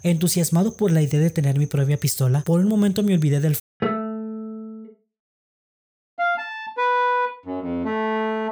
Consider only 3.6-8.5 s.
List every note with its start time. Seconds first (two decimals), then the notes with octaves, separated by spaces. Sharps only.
3.82 A3
6.19 F5
6.38 A5
6.77 B4
7.46 F#2
7.61 F2
7.84 A3